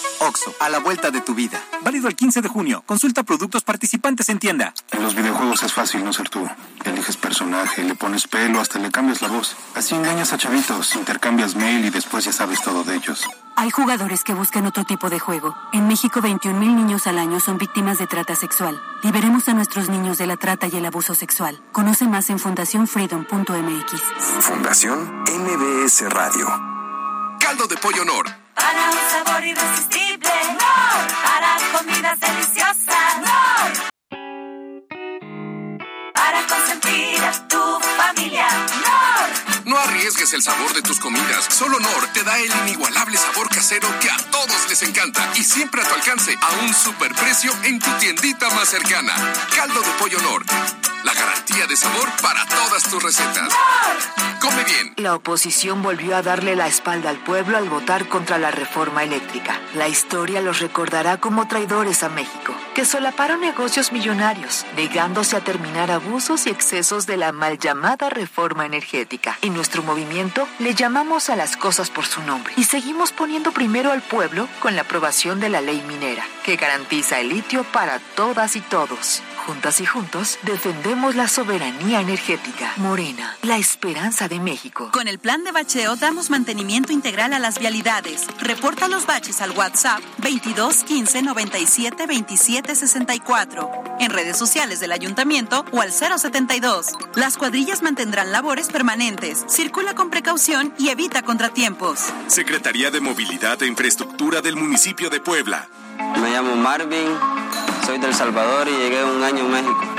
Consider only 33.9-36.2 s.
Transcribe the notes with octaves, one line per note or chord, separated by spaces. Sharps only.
C#4 G4 G#5 B5
D#4 F#4
D#3 G#3 F4
E4 F#4 A4 B4